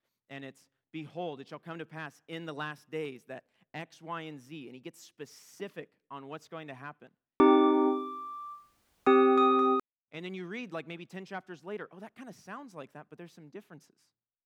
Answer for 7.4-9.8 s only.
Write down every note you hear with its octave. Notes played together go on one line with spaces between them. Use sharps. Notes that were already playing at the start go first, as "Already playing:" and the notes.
Already playing: C4 D#4 G4 D6
C4 G4 D#6
D#6
D#6